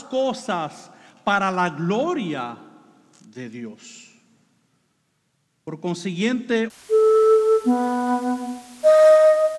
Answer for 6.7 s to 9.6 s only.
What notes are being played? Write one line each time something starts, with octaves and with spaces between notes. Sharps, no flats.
A4
B3
D#5